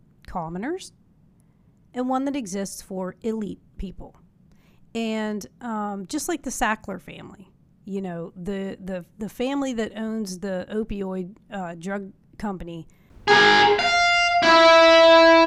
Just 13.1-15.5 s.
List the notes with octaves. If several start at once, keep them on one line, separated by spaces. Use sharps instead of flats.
G#4 A#4
F5
E4 E5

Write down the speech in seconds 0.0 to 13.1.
commoners, and one that exists for elite people, and um, just like the Sackler family. You know, the, the, the family that owns the opioid uh, drug company